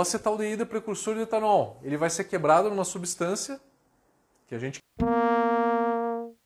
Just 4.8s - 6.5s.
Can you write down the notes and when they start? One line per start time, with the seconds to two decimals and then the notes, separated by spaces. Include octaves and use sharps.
5.00 A#3 B3